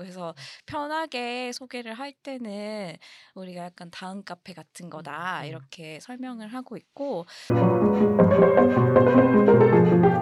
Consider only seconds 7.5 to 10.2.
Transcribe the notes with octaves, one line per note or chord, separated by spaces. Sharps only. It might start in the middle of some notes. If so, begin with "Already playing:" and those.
Already playing: F#2 A#2 B4
F#3
G#3
G#3
G2 C5
C#5
G3 C5
B3 C5
B2
B2 C5
B4
C4 C5
G#3
B2 A#4
A4
F3 G#4
F3
G4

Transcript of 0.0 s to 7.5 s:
그래서 편하게 소개를 할 때는 우리가 약간 다음 카페 같은 거다 음. 이렇게 설명을 하고 있고